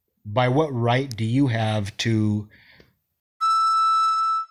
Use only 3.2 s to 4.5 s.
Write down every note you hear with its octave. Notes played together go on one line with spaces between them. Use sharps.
E6